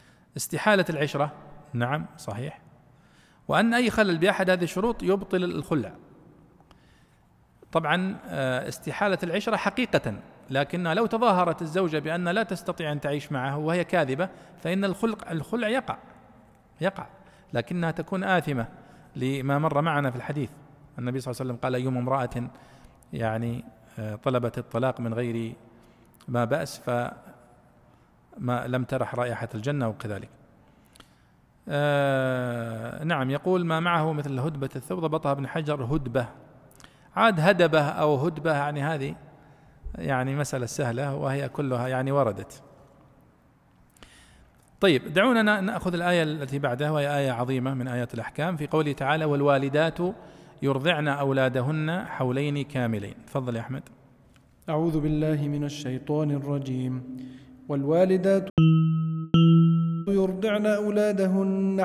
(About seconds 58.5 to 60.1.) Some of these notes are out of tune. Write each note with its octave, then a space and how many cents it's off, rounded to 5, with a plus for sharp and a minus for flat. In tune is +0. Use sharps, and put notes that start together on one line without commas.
E3 -45
E3 +5